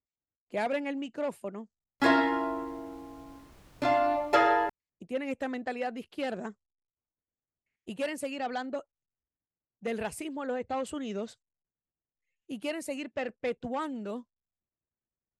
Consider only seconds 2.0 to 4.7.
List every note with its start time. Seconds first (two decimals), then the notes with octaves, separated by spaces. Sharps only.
2.02 C#4 E4 F4 A#4 E5
3.82 D4 F4 F5
4.33 E4 G#4 A#4 D5 F5 A5